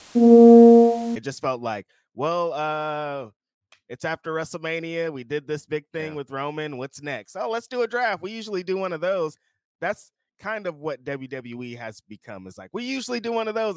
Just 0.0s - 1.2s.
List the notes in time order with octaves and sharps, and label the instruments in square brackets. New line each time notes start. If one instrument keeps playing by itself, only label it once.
[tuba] A#3